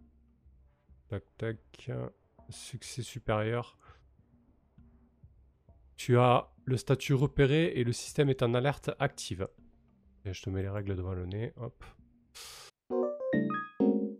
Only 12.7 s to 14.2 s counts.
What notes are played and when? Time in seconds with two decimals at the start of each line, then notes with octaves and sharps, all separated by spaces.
12.90 B3 F#4 A#4 C5
13.03 D5
13.20 C5
13.33 C#3 G3 A3 D4 E4 A#6
13.50 D#6 G#6
13.80 G#3 A3 C4 C#4 F#4 A#4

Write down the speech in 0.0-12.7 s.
Tac, tac. Succès supérieur. Tu as le statut repéré et le système est en alerte active. Je te mets les règles devant le nez. Hop.